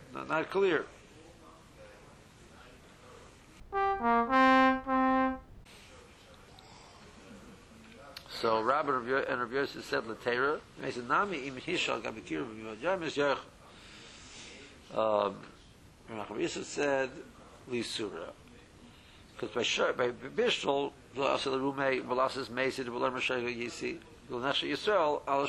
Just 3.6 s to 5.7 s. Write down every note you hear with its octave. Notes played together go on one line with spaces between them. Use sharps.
G4
A#3
C4
C4